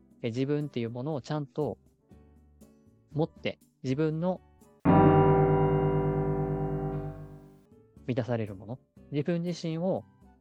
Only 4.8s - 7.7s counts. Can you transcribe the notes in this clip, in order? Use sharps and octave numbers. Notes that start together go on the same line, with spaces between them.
G1 D#3 G3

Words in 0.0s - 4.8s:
え自分っていうものをちゃんと持って、自分の